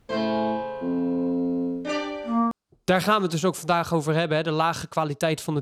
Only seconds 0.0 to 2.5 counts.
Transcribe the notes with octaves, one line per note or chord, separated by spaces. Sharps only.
A2 C#3 A3 C5
F2
D4 G4 D5
A#3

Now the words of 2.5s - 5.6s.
daar gaan we het dus ook vandaag over hebben, hè, de lage kwaliteit van de